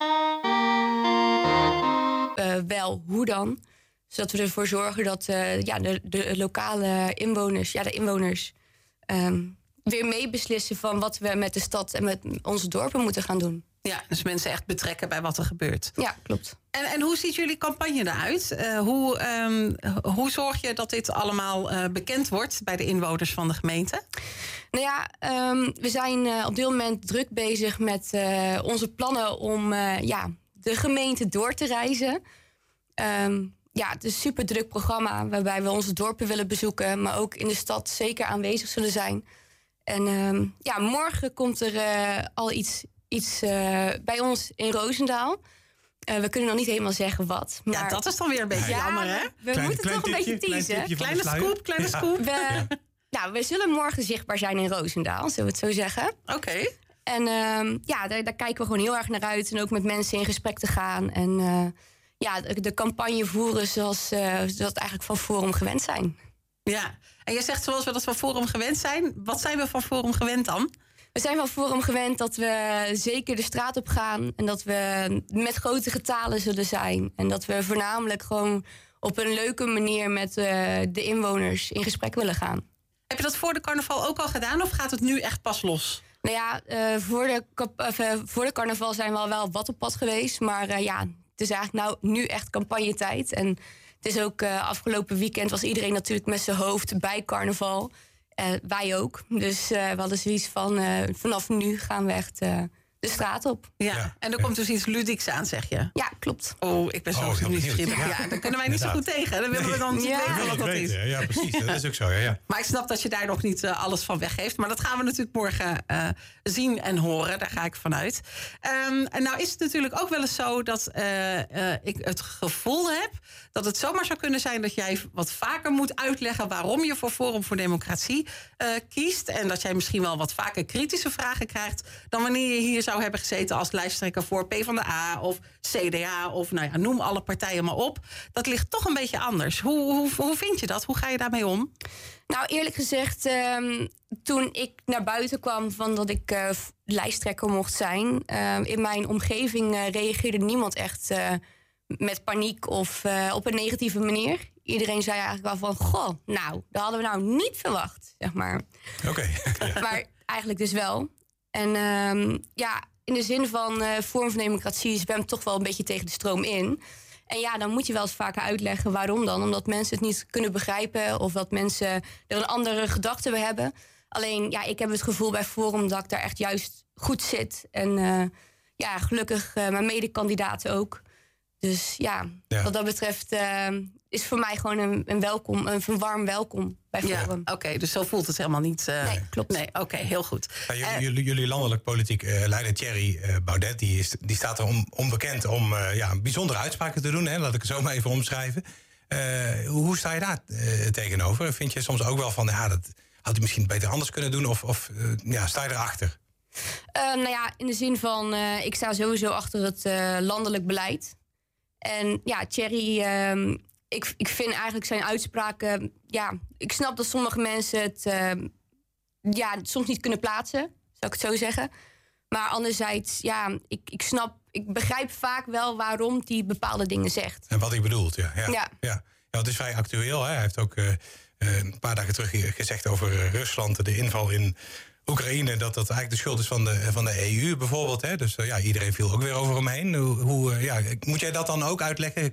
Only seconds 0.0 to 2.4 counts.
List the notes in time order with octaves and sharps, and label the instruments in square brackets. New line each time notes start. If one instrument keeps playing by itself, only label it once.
[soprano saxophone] D#4
[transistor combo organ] A#3 [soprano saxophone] G4
[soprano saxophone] F4
[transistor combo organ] D#2 A#4 C5
[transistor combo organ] C4 [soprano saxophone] D#4